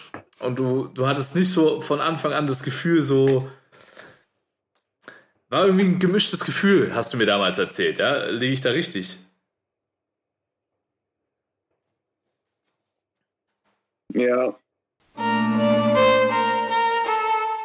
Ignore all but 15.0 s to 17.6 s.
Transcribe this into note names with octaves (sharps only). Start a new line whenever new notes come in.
A#2 A3 D4 A#4
D5
C5
A#4
A#4
A4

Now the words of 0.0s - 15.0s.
und du, du hattest nicht so von Anfang an das Gefühl so, war irgendwie ein gemischtes Gefühl, hast du mir damals erzählt, ja? Liege ich da richtig? Ja.